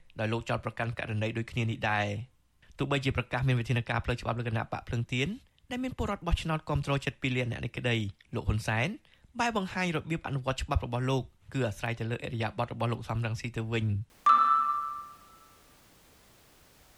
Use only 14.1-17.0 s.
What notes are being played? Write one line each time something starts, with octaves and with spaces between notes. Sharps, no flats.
D6 E6